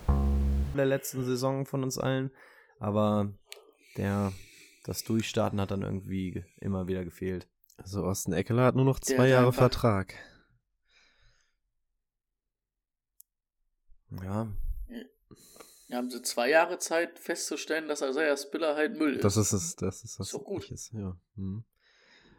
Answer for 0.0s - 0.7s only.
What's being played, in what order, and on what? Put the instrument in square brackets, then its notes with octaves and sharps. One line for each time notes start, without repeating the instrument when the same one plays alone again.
[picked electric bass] C#2